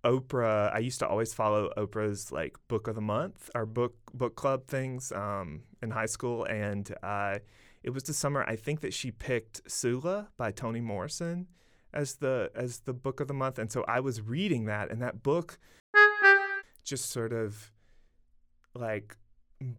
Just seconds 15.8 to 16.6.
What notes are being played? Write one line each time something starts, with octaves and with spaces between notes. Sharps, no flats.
G#4
G4